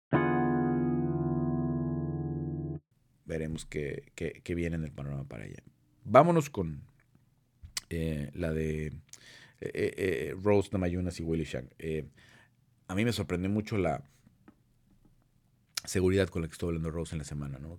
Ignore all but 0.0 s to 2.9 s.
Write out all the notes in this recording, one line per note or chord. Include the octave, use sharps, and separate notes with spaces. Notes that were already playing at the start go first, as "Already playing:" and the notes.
E2 D3 B3 F4 G#4 F#5